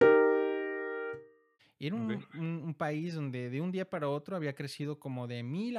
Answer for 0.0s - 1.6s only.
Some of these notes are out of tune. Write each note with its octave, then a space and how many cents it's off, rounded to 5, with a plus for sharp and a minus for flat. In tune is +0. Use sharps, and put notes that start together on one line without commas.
D#4 -5 G4 +0 A#4 -10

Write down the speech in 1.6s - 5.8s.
Y era un, país donde de un día para otro había crecido como de mil